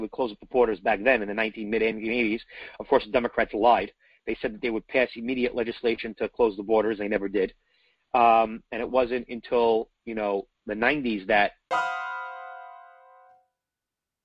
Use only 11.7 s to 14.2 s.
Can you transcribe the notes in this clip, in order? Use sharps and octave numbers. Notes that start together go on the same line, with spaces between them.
C5 F5 F#5 B5 D#6 F6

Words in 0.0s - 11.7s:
would close up the borders back then in the 19 mid 1980s. Of course, the Democrats lied. They said that they would pass immediate legislation to close the borders. They never did. Um, and it wasn't until you know the 90s that